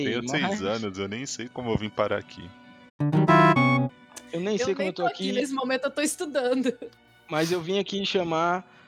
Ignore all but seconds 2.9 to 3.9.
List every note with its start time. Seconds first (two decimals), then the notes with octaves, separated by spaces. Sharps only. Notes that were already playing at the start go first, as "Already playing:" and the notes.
3.00 D3
3.13 D#3 F#3 G3
3.28 D#3 F#3 E4 F4 E5
3.56 C3 B3 C#4 C#6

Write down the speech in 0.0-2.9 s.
tenho mas seis anos, eu nem sei como eu vim parar aqui.